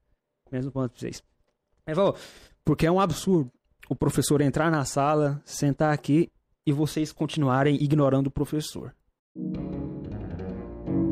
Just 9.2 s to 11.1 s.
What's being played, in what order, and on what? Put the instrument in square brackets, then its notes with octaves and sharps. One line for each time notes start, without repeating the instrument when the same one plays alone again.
[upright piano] D#3 F#3 A#3 D#4
[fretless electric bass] C#2 C#3
C#2 C#3
F#2
G#1 G#2
F#2
E2
F#2
A#1 A#2
[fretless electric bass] A#1 A#2 [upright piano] F#2 C#3 F#3 C#4 E4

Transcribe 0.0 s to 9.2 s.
Menos um ponto pra vocês. Ele falou, porque é um absurdo o professor entrar na sala, sentar aqui e vocês continuarem ignorando o professor.